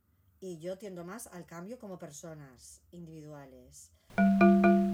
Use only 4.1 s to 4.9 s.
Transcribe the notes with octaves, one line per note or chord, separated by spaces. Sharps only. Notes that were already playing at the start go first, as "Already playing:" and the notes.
G3
G3 F4
G3 F4